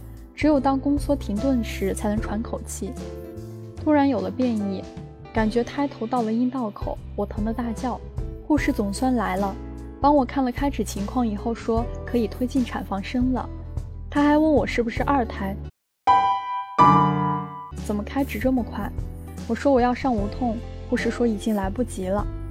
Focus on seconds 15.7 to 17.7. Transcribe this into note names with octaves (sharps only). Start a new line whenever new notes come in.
G5 B5
F#2 D3 B5 D6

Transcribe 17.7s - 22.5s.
怎么开指这么快？我说我要上无痛，护士说已经来不及了。